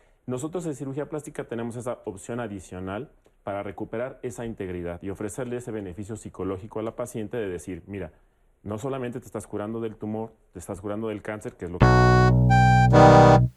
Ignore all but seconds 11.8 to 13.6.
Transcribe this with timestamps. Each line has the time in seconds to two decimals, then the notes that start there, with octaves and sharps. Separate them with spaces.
11.82 B1 F#4
12.50 G5
12.93 D#3 G3 B3